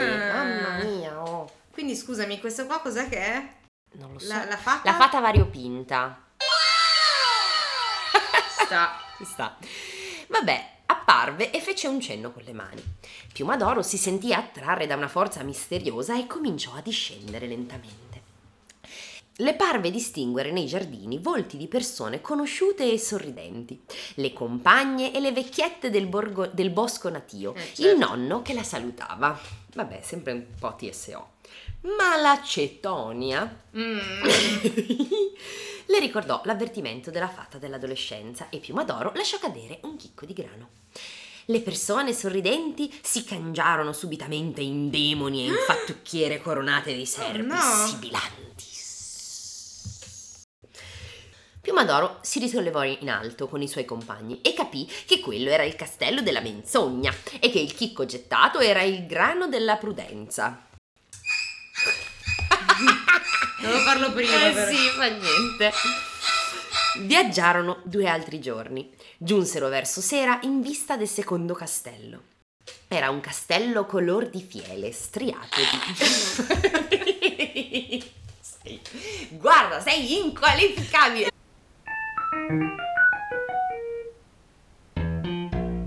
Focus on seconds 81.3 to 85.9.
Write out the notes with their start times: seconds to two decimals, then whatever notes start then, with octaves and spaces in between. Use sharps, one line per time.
81.88 A5
82.18 E6
82.32 D#4
82.50 D#3
82.61 G4
82.79 F5
82.97 F#6
83.13 G#5
83.31 B4
83.49 F#5
83.70 A#4
84.96 E2
85.24 F3
85.52 A#1